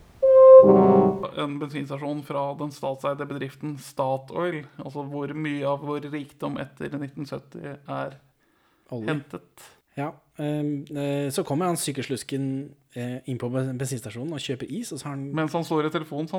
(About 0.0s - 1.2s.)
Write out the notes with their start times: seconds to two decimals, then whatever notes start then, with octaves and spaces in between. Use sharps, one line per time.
0.23 C5
0.62 G#2 C3 D#3 F#3 G3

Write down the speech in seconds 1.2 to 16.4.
en bensinstasjon fra den statseide bedriften Statoil. Altså hvor mye av vår rikdom etter 1970 er Olje. hentet. Ja, ehm, eh, så kommer han sykkelslusken eh, inn på bensinstasjonen og kjøper is, og han Mens han står i telefonen, så